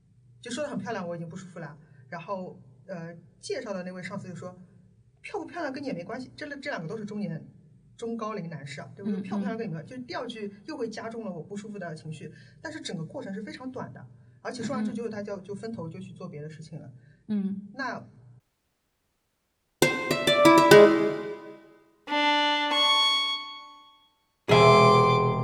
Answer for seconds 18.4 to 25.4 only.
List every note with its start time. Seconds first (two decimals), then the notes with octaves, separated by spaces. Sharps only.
19.82 C5
20.11 E5
20.27 D5
20.45 E4
20.58 E5
20.71 G#3
22.09 D4
22.73 C#6
24.49 E1 C3 G#4 E5 G#5 C6 D6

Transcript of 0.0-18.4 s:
就说的很漂亮，我已经不舒服了。然后呃，介绍的那位上司就说，漂不漂亮跟你也没关系，这这两个都是中年中高龄男士啊，对不对？嗯漂不漂亮跟你没关系，就第二句又会加重了我不舒服的情绪，但是整个过程是非常短的，而且说完这句后他就就分头就去做别的事情了。嗯，那